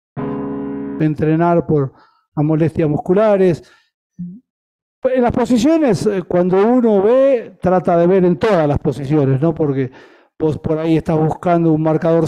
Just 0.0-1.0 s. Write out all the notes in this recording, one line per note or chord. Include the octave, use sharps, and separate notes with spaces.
D#2 C#3 G#3 B3